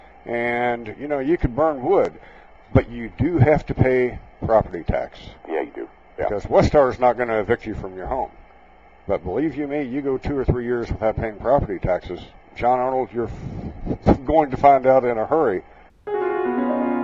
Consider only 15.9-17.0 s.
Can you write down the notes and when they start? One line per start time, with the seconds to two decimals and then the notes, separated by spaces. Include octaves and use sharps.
16.07 G#4
16.14 F#4
16.21 F4
16.30 F#4
16.45 B3
16.58 C#4
16.69 D#4
16.82 F4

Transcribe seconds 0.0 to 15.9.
and you know you could burn wood, but you do have to pay property tax yeah, you do. Yeah. because Westar is not going to evict you from your home. But believe you me, you go two or three years without paying property taxes, John Arnold, you're going to find out in a hurry